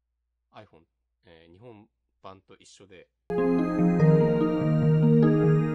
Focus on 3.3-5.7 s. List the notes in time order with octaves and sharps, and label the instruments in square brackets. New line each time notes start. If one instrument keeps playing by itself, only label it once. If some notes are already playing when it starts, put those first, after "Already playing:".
Already playing: [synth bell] F3 G#4
C4
D#4
F3
D#3 A#4
A#3
D#4
D#3
D#3
A#3
D#4 G#4
D#3